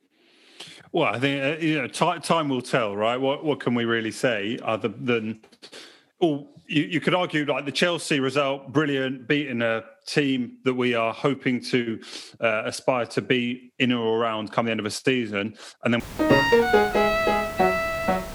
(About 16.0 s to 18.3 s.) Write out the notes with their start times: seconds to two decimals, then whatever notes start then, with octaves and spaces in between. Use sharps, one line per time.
16.19 D#4
16.30 C#3 C#4 A#5
16.52 A#3 A#4
16.63 F#5
16.73 G#3 G#4
16.94 G#3 G#4 E5
17.27 G#3 G#4
17.59 F#3 F#4 E5
18.08 F#3 F#4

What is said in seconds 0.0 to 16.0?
Well, I think uh, you know, time, time will tell, right? What what can we really say other than all you, you, could argue like the Chelsea result, brilliant, beating a team that we are hoping to uh, aspire to be in or around come the end of a season, and then